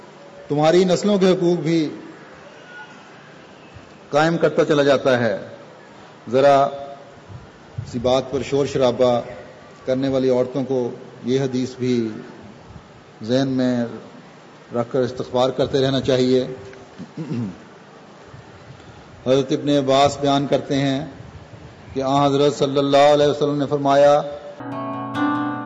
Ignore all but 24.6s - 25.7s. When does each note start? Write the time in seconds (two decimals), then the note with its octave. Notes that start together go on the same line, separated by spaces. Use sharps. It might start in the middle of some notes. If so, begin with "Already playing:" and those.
Already playing: B2 C#4 D#4
24.72 A3
24.93 B2
25.14 B2 C4 D4
25.35 B2